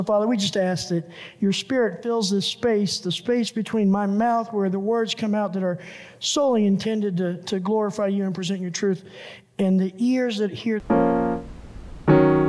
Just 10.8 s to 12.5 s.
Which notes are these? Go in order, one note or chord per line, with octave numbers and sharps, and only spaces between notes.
F3 A#3 C#4
D#3 F#3 C#4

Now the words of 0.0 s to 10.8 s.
Father, we just ask that your Spirit fills this space, the space between my mouth where the words come out that are solely intended to, to glorify you and present your truth, and the ears that hear